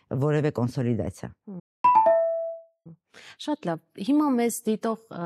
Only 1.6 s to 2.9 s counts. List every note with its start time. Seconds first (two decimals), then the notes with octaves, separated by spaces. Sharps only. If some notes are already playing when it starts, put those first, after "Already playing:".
1.84 B5
1.95 A5
2.06 E5